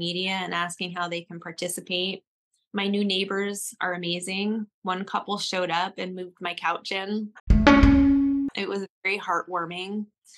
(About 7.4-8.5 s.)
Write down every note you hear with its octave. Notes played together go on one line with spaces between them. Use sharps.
A3
C#4
C#4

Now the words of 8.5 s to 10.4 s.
It was very heartwarming.